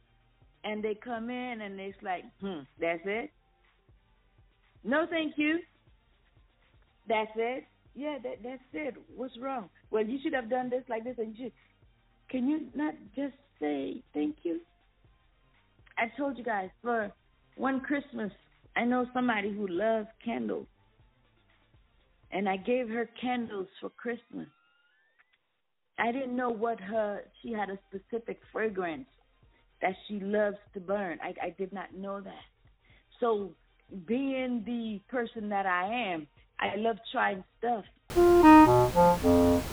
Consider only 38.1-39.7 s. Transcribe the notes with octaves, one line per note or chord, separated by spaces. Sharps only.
F4
D#4
B2
F3
F2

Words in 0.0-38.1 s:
And they come in and it's like, hmm, that's it? No, thank you. That's it? Yeah, that, that's it. What's wrong? Well, you should have done this like this and you. Can you not just say thank you? I told you guys, for one Christmas, I know somebody who loves candles. And I gave her candles for Christmas. I didn't know what her, she had a specific fragrance that she loves to burn. I, I did not know that. So being the person that I am, I love trying stuff.